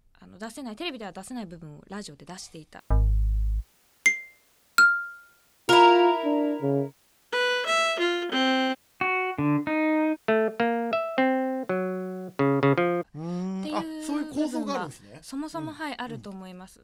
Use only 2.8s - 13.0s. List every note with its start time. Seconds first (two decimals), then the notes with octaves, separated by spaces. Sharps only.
2.91 G#1
4.06 C7
4.78 F6
5.69 E4 F4 A#4
6.24 D4
6.61 C#3
7.32 B4
7.66 E5
7.99 F4
8.32 C4
9.01 F#4
9.38 D3
9.67 D#4
10.28 A3
10.60 A#3
10.93 E5
11.18 C4
11.69 F#3
12.39 C#3
12.63 C#3
12.78 F3